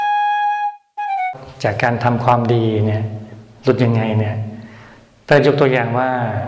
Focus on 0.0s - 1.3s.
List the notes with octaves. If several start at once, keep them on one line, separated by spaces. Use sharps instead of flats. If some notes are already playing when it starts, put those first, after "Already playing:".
Already playing: G#5
G#5
G5
F#5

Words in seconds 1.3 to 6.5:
จากการทำความดีเนี่ยหลุดยังไงเนี่ยแต่ยกตัวอย่างว่า